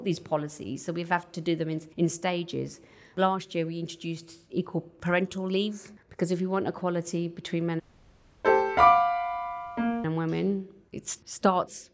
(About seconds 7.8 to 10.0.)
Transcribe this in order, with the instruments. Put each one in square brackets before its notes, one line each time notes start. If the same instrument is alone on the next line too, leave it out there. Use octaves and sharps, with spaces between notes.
[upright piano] G4 A4 C5
[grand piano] F5 B5 D6 [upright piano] F#5
[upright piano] A#3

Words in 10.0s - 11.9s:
and women, it starts